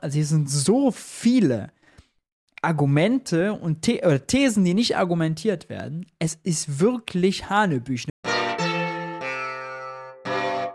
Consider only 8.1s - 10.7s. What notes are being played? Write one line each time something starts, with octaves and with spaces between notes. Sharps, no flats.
G2 A#2 A#4
E3 A4
C3
G2 B2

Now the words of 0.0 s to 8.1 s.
Also hier sind so viele Argumente und The Thesen, die nicht argumentiert werden. Es ist wirklich Hanebüchen.